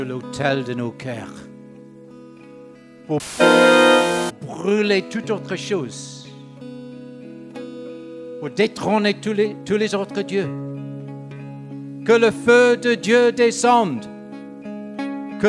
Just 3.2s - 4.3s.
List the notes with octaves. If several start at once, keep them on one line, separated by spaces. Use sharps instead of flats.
F3 B3 D#4 A#4 C5 D#5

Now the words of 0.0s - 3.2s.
l'autel de nos cœurs pour